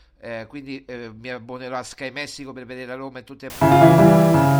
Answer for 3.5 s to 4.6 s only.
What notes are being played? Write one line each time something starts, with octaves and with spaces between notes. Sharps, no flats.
C#3 E4
F4
E3 E4
E3 G3
C#3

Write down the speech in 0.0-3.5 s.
eh, quindi eh, mi abbonerò a Sky Messico per vedere la Roma e tutte le